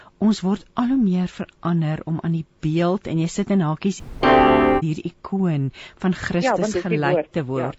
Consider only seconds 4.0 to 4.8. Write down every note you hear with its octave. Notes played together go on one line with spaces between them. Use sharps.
D2 A3 C4 G4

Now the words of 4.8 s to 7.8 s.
hier ikoon van Christus ja, gelyk te word.